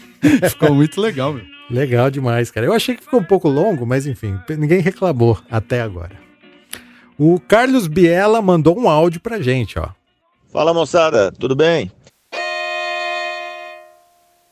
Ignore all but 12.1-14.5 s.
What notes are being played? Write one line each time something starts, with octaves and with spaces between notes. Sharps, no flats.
F4 D#5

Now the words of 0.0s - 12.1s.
ficou muito legal, meu. Legal demais, cara. Eu achei que ficou um pouco longo, mas enfim, ninguém reclamou até agora. O Carlos Biela mandou um áudio pra gente, ó. Fala moçada, tudo bem?